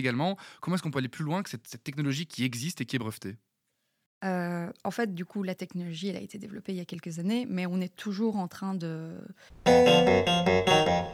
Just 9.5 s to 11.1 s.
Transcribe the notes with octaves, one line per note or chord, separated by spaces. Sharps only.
F2 B3
D3 F3
F#2
F3
F#2
D#3 F#3
F2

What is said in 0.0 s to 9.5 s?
également. Comment est-ce qu'on peut aller plus loin que cette technologie qui existe et qui est brevetée? Euh, en fait, du coup, la technologie, elle a été développée il y a quelques années, mais on est toujours en train de,